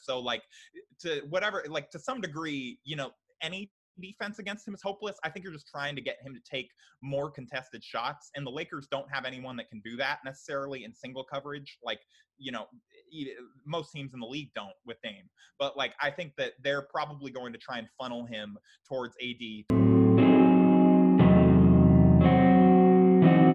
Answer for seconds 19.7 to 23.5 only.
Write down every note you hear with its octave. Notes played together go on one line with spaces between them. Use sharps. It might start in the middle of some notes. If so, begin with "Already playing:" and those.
Already playing: A2 F#3 A3 C4
F#3 C4 D#4 G#4
E2 C3 F#3 A3 D#4
F#3 C4 F#4
E3 C4 D#4 F#4